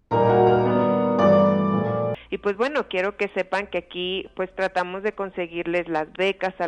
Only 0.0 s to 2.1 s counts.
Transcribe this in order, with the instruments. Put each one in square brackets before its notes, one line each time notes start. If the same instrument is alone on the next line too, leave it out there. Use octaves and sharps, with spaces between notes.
[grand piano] A#2 G3 A#3 D#4 [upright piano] A#4 A#5
[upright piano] F#4 F#5
A#4 A#5
[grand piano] D#3 G3 B3 D4
[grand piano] G2 E3 A3 [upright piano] D5 D6
[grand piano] A#2 F3 A3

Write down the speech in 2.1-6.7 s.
Y pues bueno, quiero que sepan que aquí pues tratamos de conseguirles las becas a